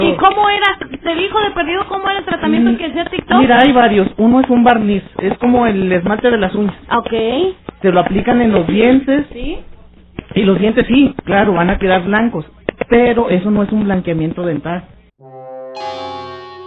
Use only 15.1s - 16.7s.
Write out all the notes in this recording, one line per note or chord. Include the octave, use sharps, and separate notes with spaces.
C3
F#4 G#5